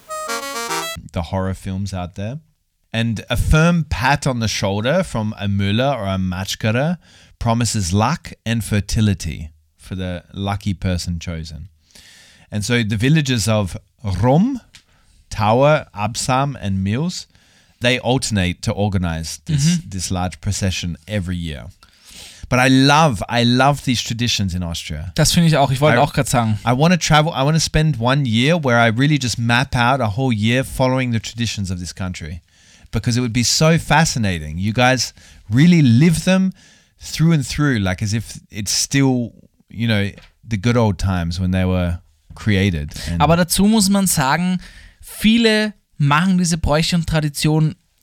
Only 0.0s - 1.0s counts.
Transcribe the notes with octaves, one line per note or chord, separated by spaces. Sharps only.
D#5
A#3 C#4
C#4
A#3
E3 G4 A#4
E5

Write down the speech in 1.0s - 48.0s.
the horror films out there. And a firm pat on the shoulder from a Müller or a Matschkara promises luck and fertility for the lucky person chosen. And so the villages of Rom, Tower, Absam, and Mills, they alternate to organize this, mm-hmm. this large procession every year. But I love, I love these traditions in Austria. Das finde ich auch. Ich wollte I- auch gerade sagen. I want to travel, I want to spend one year where I really just map out a whole year following the traditions of this country because it would be so fascinating. You guys really live them through and through, like as if it's still, you know, the good old times when they were created. Aber dazu muss man sagen, viele machen diese Bräuche und Traditionen